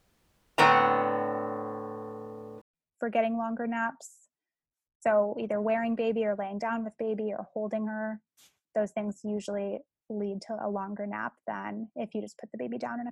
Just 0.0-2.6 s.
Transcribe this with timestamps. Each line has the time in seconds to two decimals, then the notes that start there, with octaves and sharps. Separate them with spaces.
0.58 A2 D3 B3 C4 D4 A#5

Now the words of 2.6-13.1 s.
for getting longer naps. So either wearing baby or laying down with baby or holding her those things usually lead to a longer nap than if you just put the baby down in a